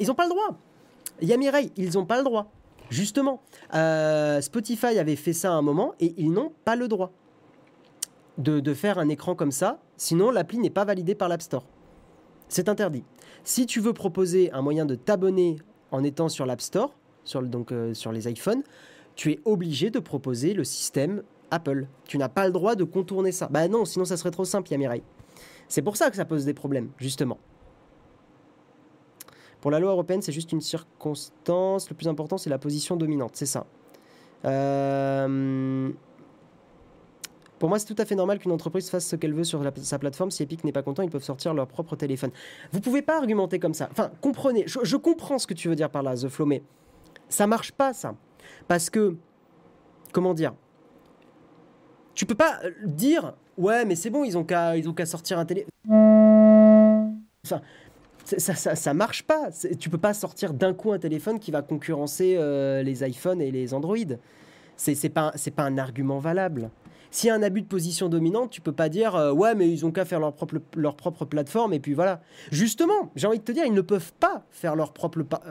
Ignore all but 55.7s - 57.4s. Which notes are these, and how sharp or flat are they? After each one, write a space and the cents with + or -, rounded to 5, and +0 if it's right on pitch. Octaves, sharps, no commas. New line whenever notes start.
A3 -30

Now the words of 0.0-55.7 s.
Ils n'ont pas le droit. Yamirai, ils n'ont pas le droit. Justement, euh, Spotify avait fait ça à un moment et ils n'ont pas le droit de, faire un écran comme ça, sinon l'appli n'est pas validée par l'App Store. C'est interdit. Si tu veux proposer un moyen de t'abonner en étant sur l'App Store, sur, donc euh, sur les iPhones, tu es obligé de proposer le système Apple. Tu n'as pas le droit de contourner ça. Bah non, sinon ça serait trop simple, Yamirai. C'est pour ça que ça pose des problèmes, justement. Pour la loi européenne, c'est juste une circonstance. Le plus important, c'est la position dominante. C'est ça. Euh... Pour moi, c'est tout à fait normal qu'une entreprise fasse ce qu'elle veut sur sa plateforme. Si Epic n'est pas content, ils peuvent sortir leur propre téléphone. Vous pouvez pas argumenter comme ça. Enfin, comprenez. Je, comprends ce que tu veux dire par là, The Flow, mais ça marche pas, ça. Parce que, comment dire Tu peux pas dire, ouais, mais c'est bon, ils ont qu'à sortir un téléphone.